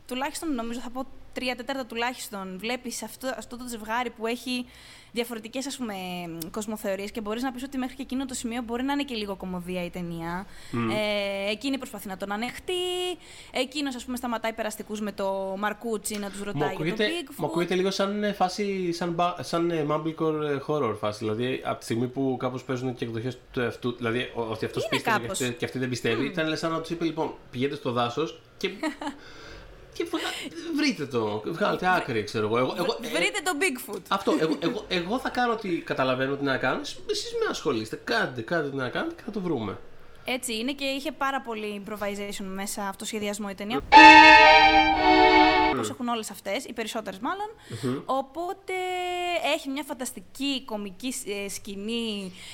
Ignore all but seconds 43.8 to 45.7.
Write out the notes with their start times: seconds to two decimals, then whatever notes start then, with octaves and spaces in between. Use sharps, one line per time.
43.93 D#4 A4 A5
44.44 G5
44.94 D#4 F#4 A4 F#5